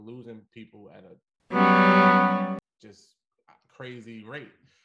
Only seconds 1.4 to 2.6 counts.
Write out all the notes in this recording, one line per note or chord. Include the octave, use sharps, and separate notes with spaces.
F#3 G3 B3 C#4